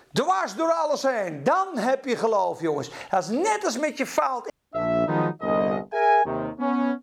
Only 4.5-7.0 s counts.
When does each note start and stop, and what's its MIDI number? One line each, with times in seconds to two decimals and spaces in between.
4.74 5.07 34
4.74 5.07 62
4.74 5.07 76
5.08 5.29 51
5.08 5.29 53
5.08 5.29 54
5.08 5.29 56
5.08 5.29 59
5.08 5.29 63
5.42 5.78 31
5.42 5.78 36
5.42 5.78 75
5.92 6.23 68
5.92 6.23 70
5.92 6.23 76
5.92 6.23 80
6.25 6.50 39
6.25 6.50 48
6.25 6.50 51
6.59 6.92 59
6.59 6.92 61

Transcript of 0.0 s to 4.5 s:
Dwars door alles heen. Dan heb je geloof, jongens. Dat is net als met je faalt.